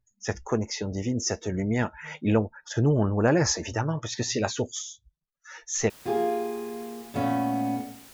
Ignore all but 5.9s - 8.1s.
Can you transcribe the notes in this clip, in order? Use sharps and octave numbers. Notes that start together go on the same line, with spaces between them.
A#3 F4 G4 G#4
A#2 A3 B3 C#4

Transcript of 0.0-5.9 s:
Cette connexion divine, cette lumière, ils l'ont, parce que nous, on nous la laisse, évidemment, puisque c'est la source. C'est